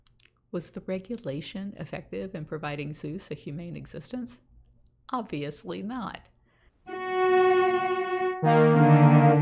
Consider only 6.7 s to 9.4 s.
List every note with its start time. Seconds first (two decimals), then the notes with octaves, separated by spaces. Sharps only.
6.89 F#4
8.42 D#3 A#3
8.76 D3